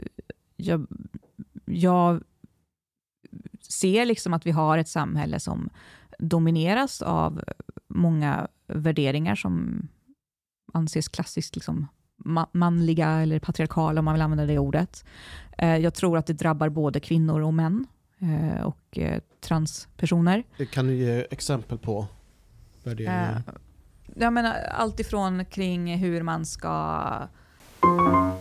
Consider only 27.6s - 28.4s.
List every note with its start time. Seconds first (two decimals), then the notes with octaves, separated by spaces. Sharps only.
27.83 F3 C6
27.99 C#6
28.06 F#2
28.14 C6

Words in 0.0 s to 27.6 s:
jag, jag ser liksom att vi har ett samhälle som domineras av många värderingar som anses klassiskt liksom ma- manliga eller patriarkala, om man vill använda det ordet. Eh, Jag tror att det drabbar både kvinnor och män eh, och eh, transpersoner. Kan du ge exempel på värderingar? Jag menar, allt ifrån kring hur man ska